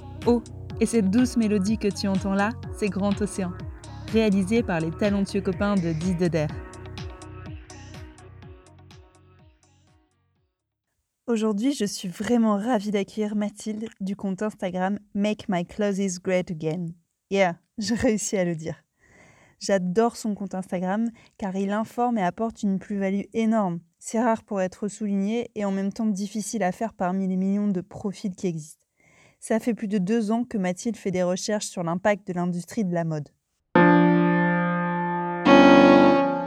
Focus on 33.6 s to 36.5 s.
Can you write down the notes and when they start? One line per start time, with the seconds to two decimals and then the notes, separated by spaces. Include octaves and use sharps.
33.75 F3 D4
35.45 G1 C#4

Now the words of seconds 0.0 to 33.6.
Oh, et cette douce mélodie que tu entends là, c'est Grand Océan, réalisé par les talentueux copains de Diz de Aujourd'hui, je suis vraiment ravie d'accueillir Mathilde du compte Instagram Make My Clothes Great Again. Yeah, j'ai réussi à le dire. J'adore son compte Instagram car il informe et apporte une plus-value énorme. C'est rare pour être souligné et en même temps difficile à faire parmi les millions de profils qui existent. Ça fait plus de deux ans que Mathilde fait des recherches sur l'impact de l'industrie de la mode.